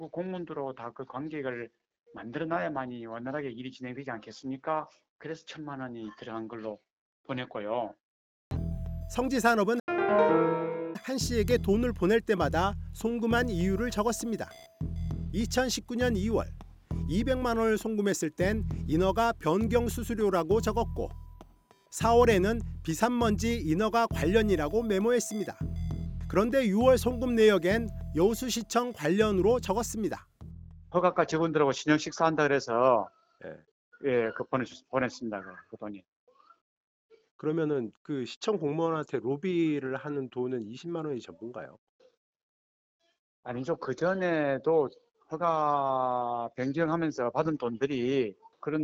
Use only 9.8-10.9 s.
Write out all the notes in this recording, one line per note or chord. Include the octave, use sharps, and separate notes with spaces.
F4
G4
G#3
A#4
E3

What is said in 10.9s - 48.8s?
한 씨에게 돈을 보낼 때마다 송금한 이유를 적었습니다. 2019년 2월 200만 원을 송금했을 땐 인허가 변경 수수료라고 적었고 4월에는 비산먼지 인허가 관련이라고 메모했습니다. 그런데 6월 송금 내역엔 여수시청 관련으로 적었습니다. 허가과 직원들하고 저녁 식사한다 그래서 예. 예, 그 보내 보냈습니다. 그, 그 돈이. 그러면은 그 시청 공무원한테 로비를 하는 돈은 20만 원이 전부인가요? 아니죠. 그 전에도 허가 변경하면서 받은 돈들이 그런